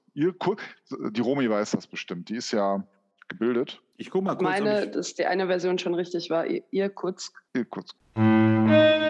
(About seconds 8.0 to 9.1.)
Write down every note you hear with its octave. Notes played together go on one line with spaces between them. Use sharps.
A2
D#4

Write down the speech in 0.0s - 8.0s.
Irkutsk. Die Romy weiß das bestimmt. Die ist ja gebildet. Ich gucke mal kurz. Ich meine, dass die eine Version schon richtig war. Irkutsk. Irkutsk.